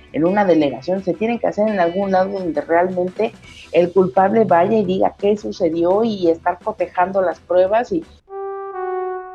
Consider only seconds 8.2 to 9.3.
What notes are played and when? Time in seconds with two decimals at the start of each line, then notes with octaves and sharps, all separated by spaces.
8.30 G4
8.73 F#4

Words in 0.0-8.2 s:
en una delegación, se tiene que hacer en algún lado donde realmente el culpable vaya y diga qué sucedió y estar cotejando las pruebas y